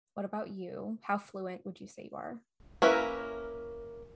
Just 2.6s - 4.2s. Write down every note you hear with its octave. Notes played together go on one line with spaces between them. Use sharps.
A#3 C#4 E4 A#4 B4